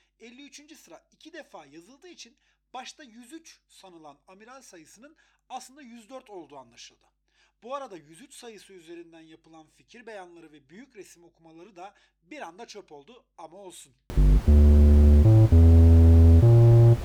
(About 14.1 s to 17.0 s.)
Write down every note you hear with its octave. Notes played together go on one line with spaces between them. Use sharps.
G1
D2
A2
E2
A#2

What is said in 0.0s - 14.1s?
53. sıra iki defa yazıldığı için başta 103 sanılan amiral sayısının aslında 104 olduğu anlaşıldı. Bu arada 103 sayısı üzerinden yapılan fikir beyanları ve büyük resim okumaları da bir anda çöp oldu ama olsun.